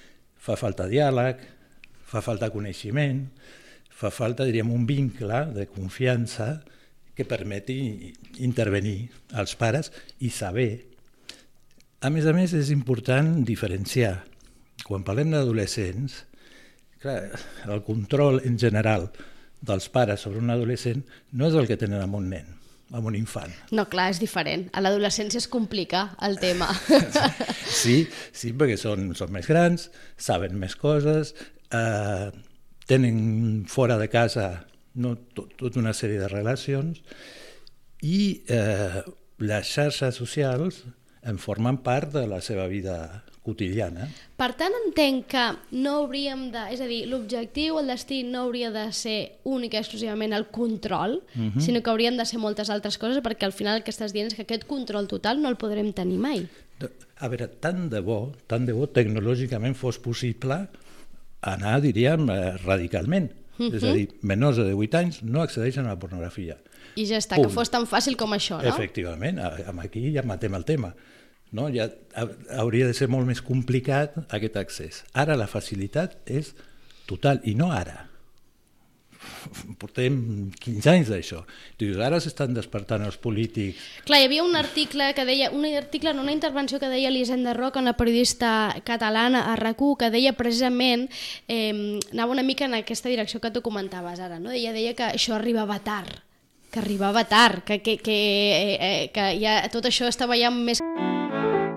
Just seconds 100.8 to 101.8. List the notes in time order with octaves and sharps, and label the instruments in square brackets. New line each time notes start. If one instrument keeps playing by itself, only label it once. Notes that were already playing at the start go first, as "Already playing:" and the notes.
Already playing: [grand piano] E4
[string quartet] F#3 B3 D4 F#4
A2 E3 A3 C#4
[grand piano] A4
G4